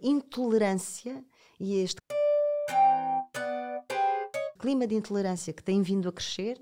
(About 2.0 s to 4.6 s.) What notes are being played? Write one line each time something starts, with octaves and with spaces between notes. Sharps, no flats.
D5
E3 C4 G5 A#5
B3 D5 F#5
G4 G#4 B4 C5
C#5 D#5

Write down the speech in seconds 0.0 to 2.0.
intolerância e este